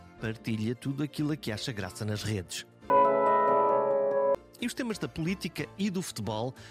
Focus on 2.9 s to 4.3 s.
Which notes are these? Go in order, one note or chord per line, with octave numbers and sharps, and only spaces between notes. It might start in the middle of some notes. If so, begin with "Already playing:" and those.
Already playing: C#3 E3 A3 A4 B4
E5
D#5
C3 E3 G#3 D5
C#5
D5
C#5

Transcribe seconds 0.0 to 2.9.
partilha tudo aquilo a que acha graça nas redes.